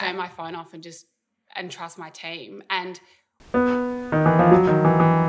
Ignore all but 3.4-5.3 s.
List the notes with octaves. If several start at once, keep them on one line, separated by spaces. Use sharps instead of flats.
B3
D#3
E3
F3
F#3
D#3
E3
E3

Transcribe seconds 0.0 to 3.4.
turn my phone off and just and trust my team and